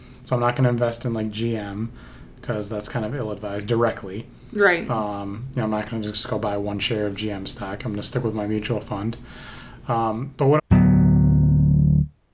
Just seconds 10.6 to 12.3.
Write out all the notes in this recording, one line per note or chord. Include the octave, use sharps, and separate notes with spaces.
D1 F#3 B3